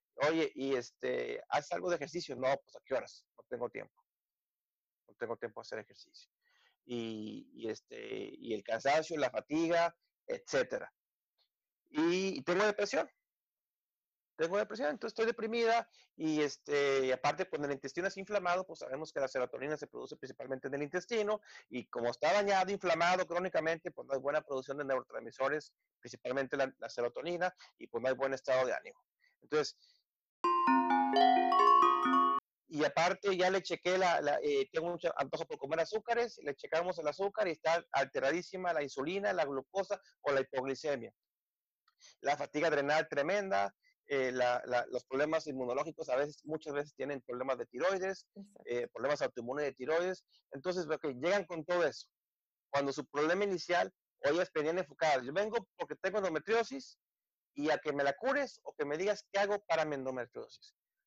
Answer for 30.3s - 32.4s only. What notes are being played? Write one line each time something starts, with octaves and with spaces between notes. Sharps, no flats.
F4 C6
C4 A#5
C4 G#5
G#4 F5
F#5
F4
C#6
G#4 C6
C#6
F4 D#6
C4 D#6
C#6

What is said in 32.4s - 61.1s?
y aparte ya le chequé, la, eh, tengo mucho antojo por comer azúcares, le checamos el azúcar y está alteradísima la insulina, la glucosa o la hipoglicemia. La fatiga adrenal tremenda, eh, los problemas inmunológicos a veces, muchas veces tienen problemas de tiroides, eh, problemas autoinmunes de tiroides. Entonces, que llegan con todo eso. Cuando su problema inicial, o ellas venían enfocadas, yo vengo porque tengo endometriosis y a que me la cures o que me digas qué hago para mi endometriosis.